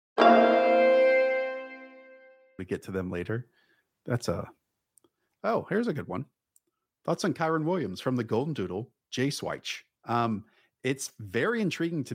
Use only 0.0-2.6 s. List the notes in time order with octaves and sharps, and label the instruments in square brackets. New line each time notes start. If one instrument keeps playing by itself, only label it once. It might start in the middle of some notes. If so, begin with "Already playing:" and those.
[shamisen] A#3 E4 F5 [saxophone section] C4 C5